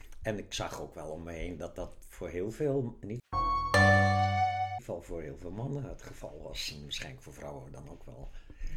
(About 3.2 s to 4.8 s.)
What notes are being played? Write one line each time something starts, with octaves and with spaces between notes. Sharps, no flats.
E1 C#6
G2 D5 F#5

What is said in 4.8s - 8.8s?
geval voor heel veel mannen het geval was. En waarschijnlijk voor vrouwen dan ook wel.